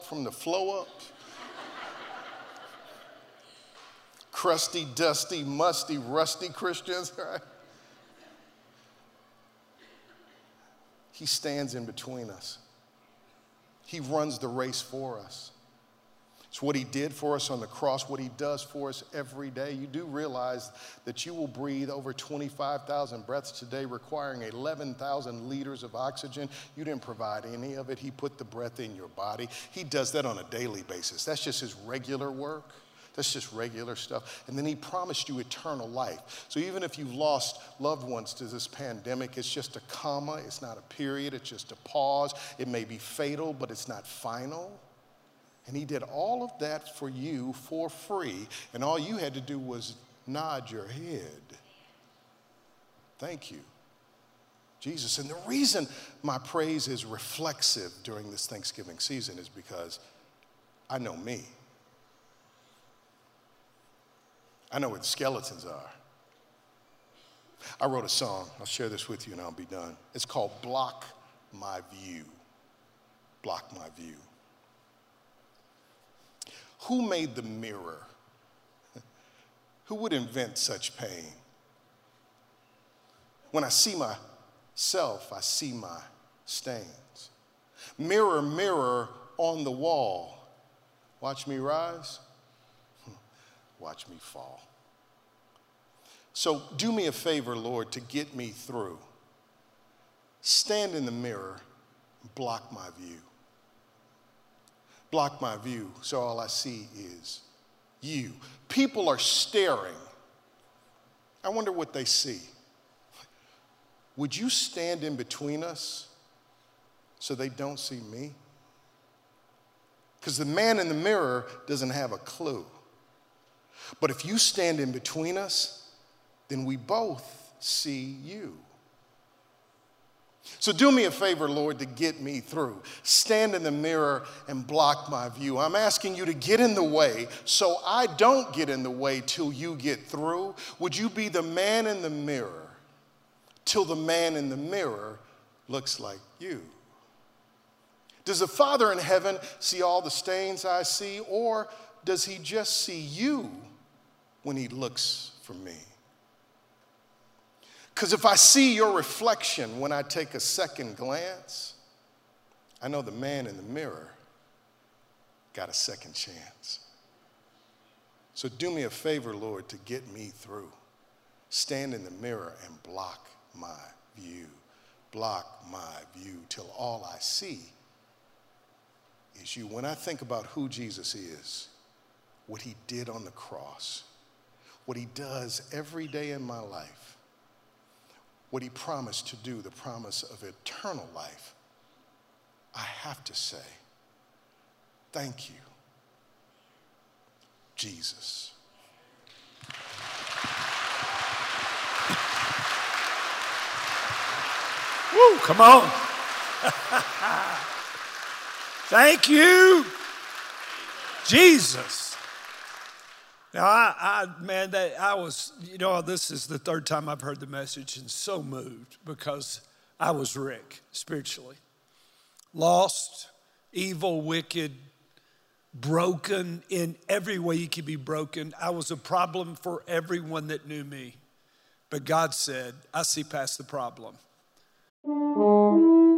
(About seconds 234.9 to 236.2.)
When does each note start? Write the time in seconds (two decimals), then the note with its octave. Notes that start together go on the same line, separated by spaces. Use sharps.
235.05 D4
235.36 G#3
235.71 E4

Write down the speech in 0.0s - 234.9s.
from the flow up. Crusty, dusty, musty, rusty Christians, right? He stands in between us. He runs the race for us. It's what He did for us on the cross, what He does for us every day. You do realize that you will breathe over 25,000 breaths today, requiring 11,000 liters of oxygen. You didn't provide any of it, He put the breath in your body. He does that on a daily basis. That's just His regular work. That's just regular stuff. And then he promised you eternal life. So even if you've lost loved ones to this pandemic, it's just a comma, it's not a period, it's just a pause. It may be fatal, but it's not final. And he did all of that for you for free. And all you had to do was nod your head. Thank you. Jesus. And the reason my praise is reflexive during this Thanksgiving season is because I know me. I know where the skeletons are. I wrote a song. I'll share this with you and I'll be done. It's called Block My View. Block My View. Who made the mirror? Who would invent such pain? When I see myself, I see my stains. Mirror, mirror on the wall, watch me rise watch me fall. So do me a favor, Lord, to get me through. Stand in the mirror, block my view. Block my view so all I see is you. People are staring. I wonder what they see. Would you stand in between us so they don't see me? Because the man in the mirror doesn't have a clue. But if you stand in between us, then we both see you. So do me a favor, Lord, to get me through. Stand in the mirror and block my view. I'm asking you to get in the way so I don't get in the way till you get through. Would you be the man in the mirror till the man in the mirror looks like you? Does the Father in heaven see all the stains I see, or does he just see you when he looks for me. Because if I see your reflection when I take a second glance, I know the man in the mirror got a second chance. So do me a favor, Lord, to get me through. Stand in the mirror and block my view. Block my view till all I see is you. When I think about who Jesus is, what he did on the cross, what he does every day in my life, what he promised to do, the promise of eternal life, I have to say, Thank you, Jesus. Woo, come on. Thank you, Jesus. Now, I, I, man, that I was, you know, this is the third time I've heard the message and so moved because I was Rick spiritually. Lost, evil, wicked, broken in every way you could be broken. I was a problem for everyone that knew me. But God said, I see past the problem.